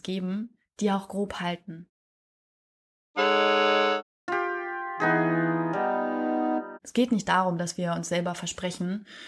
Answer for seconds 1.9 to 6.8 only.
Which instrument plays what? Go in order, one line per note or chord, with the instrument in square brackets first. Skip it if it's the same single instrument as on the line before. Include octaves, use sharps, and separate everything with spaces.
[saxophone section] G#3 D#4 A4 C#5 F#5
[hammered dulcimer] F4 G4
[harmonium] E3 [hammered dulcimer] B3 D#4 G#4
[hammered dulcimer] G3 [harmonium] B3 D#4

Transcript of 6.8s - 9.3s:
Es geht nicht darum, dass wir uns selber versprechen,